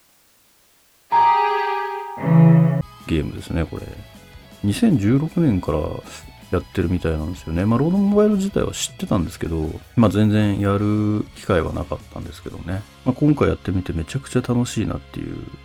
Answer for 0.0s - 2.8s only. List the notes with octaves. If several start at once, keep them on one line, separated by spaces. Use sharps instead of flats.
G4 G#4 A#5
C#3 E3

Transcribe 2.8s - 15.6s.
ゲームですねこれ 2016年から やってるみたいなんですよね。まあ、ロードモバイル自体は知ってたんですけど、まあ、全然やる機会はなかったんですけどね。まあ、今回やってみてめちゃくちゃ楽しいなっていう。